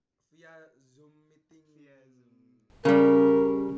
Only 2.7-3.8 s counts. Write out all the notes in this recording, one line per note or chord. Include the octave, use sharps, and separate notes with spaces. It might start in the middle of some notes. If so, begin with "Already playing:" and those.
C#3 G3 C#4 A#4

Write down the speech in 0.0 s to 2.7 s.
via zoom meeting Via Zoom.